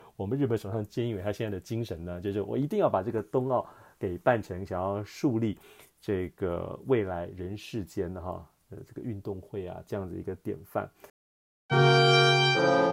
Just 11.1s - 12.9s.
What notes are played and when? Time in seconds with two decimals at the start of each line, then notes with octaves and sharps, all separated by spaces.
11.71 C#3 A#3 F#4 G#4 A#4 G5
12.55 A2 C#3 F3 A4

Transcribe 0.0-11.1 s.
我们日本首相菅义伟他现在的精神呢？就是我一定要把这个冬奥给办成，想要树立这个未来人世间的哈呃这个运动会啊这样子一个典范。